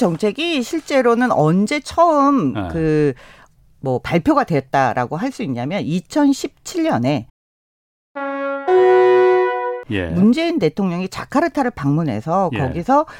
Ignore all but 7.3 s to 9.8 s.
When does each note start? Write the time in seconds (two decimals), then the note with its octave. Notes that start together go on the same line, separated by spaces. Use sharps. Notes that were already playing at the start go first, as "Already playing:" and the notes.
8.16 C#4
8.68 F#4 B4